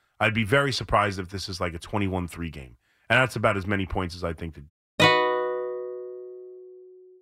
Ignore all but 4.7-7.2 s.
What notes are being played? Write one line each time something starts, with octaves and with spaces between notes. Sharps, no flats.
F#4 B4 D#5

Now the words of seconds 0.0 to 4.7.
I'd be very surprised if this is like a 21-3 game. And that's about as many points as I think the